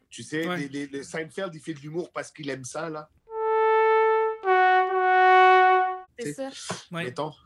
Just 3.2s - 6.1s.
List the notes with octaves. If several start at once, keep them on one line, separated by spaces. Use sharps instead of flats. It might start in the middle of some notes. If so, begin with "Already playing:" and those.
A4
F#4
F#4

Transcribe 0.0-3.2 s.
Tu sais, les, Seinfeld, il fait de l'humour parce qu'il aime ça, là.